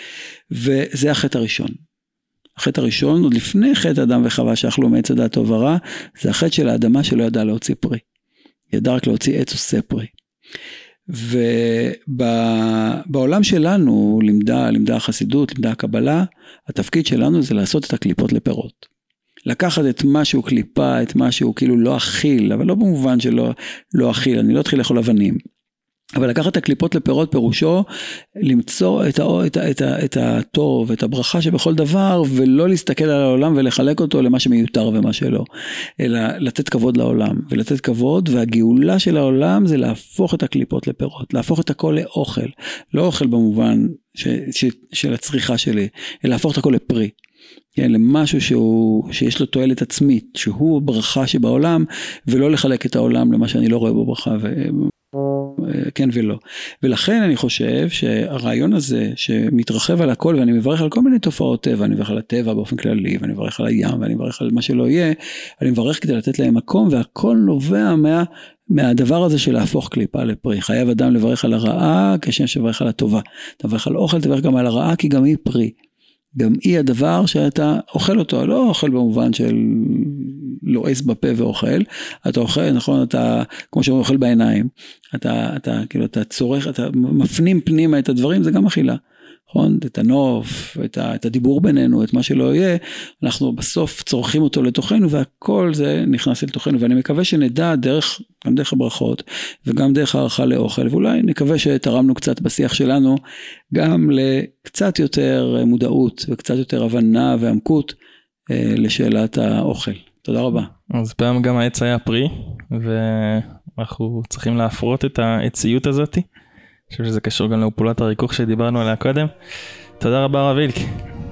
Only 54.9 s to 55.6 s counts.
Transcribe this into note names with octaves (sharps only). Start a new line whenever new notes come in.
C#3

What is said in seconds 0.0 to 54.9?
וזה החטא הראשון. החטא הראשון עוד לפני חטא אדם וחווה שאכלו מעץ הדעת טוב ורע זה החטא של האדמה שלא ידעה להוציא פרי. ידעה רק להוציא עץ עושה פרי. ובעולם שלנו, לימדה, לימדה החסידות, לימדה הקבלה, התפקיד שלנו זה לעשות את הקליפות לפירות. לקחת את מה שהוא קליפה, את מה שהוא כאילו לא אכיל, אבל לא במובן שלא לא אכיל, אני לא אתחיל לאכול אבנים. אבל לקחת את הקליפות לפירות פירושו למצוא את, הא, את, את, את הטוב, את הברכה שבכל דבר, ולא להסתכל על העולם ולחלק אותו למה שמיותר ומה שלא, אלא לתת כבוד לעולם, ולתת כבוד, והגאולה של העולם זה להפוך את הקליפות לפירות, להפוך את הכל לאוכל, לא אוכל במובן ש, ש, של הצריכה שלי, אלא להפוך את הכל לפרי. כן, למשהו שהוא, שיש לו תועלת עצמית, שהוא ברכה שבעולם, ולא לחלק את העולם למה שאני לא רואה בו ברכה, ו,